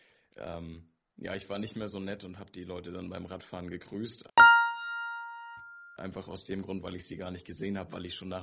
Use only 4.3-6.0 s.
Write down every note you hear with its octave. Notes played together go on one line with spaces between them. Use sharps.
A#5 F6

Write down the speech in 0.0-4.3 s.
ähm, ja, ich war nicht mehr so nett und habe die Leute dann beim Radfahren gegrüßt,